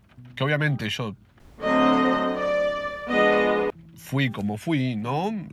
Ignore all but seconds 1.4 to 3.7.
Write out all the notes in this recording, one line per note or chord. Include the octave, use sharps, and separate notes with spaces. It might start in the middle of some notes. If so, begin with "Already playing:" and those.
D3 F#3 A3 C4 D#5
D5
F3 G#3 B3 D4 D#5